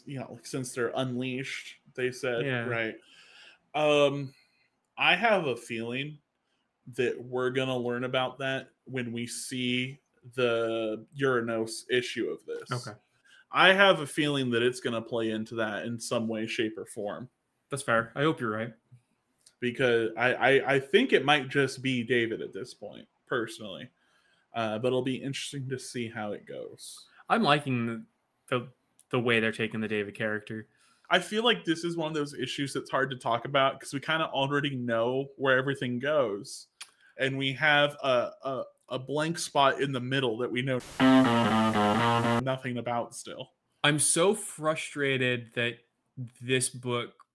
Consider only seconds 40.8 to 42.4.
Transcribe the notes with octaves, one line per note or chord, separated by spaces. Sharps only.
C3
A#2
G#2
A2
G#2
A2
A#2
A#2